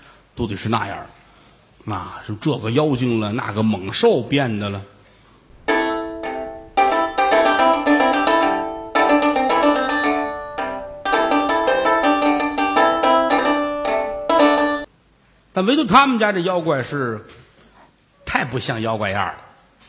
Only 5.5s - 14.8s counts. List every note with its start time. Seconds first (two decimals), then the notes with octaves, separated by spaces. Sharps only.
5.68 C3 A3 E4 A4
6.23 C3 A3
6.77 C3 A3 G4 C5
6.92 E4 A4
7.18 G4 C5
7.31 C3 E3 A3 E4 A4
7.45 D4 G4
7.59 C4 E4
7.73 D4
7.86 D3 A3 D4
8.00 C4 E4
8.13 D4 G4
8.27 E4 A4
8.41 D3 G3
8.95 D3 G3 E4 A4
9.09 D4
9.22 D4
9.36 C4
9.49 C3 E3 A3 E4
9.63 D4
9.76 C4
9.89 D4
10.04 D3 A3
10.58 C3 G3
11.05 G4
11.12 C3 E3 G3 E4 A4
11.31 D4 G4
11.49 E4 A4
11.67 C3 E3 G3 C5
11.85 E4 A4
12.03 D4 G4
12.22 D3 G3 D4
12.40 D4
12.58 D4 G4
12.76 C3 E3 G3 E4 A4
13.03 C4 E4
13.30 C3 E3 G3 D4
13.38 C4
13.45 D4
13.85 C3 A3
14.29 E4
14.39 D3 A3 D4
14.57 D4